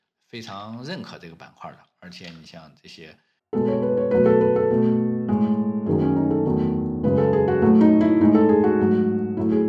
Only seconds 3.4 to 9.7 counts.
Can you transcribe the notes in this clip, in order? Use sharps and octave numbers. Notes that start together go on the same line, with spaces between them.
B2 G#3 A4
C#5
B4
C#5
B2 F#3 A3 B4
A4
B4
A4
B2 A3
A2 G#3
F#2 D#3 F#3 G#4
C#4
D#4
A4
E2 D#3 F#3 A3
F#2 C#3 G#3 B4
A4
G#4
F#4
A2 F#3 A3
D#4
E4
A2 G#3 D#4
A4
G#4
F#4
G#2 F#3 A3
A2 F#3 A3 E4
G#4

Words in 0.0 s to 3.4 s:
非常认可这个板块的，而且你像这些